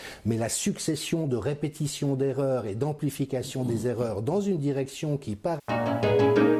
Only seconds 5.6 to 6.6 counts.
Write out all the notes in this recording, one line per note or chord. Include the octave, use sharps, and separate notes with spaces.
A#2 D#4 F#4
C#4 E4
B3 D#4 G#4
C#4 E4
A#3 C#4 D#4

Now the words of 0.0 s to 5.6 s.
mais la succession de répétitions d'erreurs et d'amplification des erreurs dans une direction qui par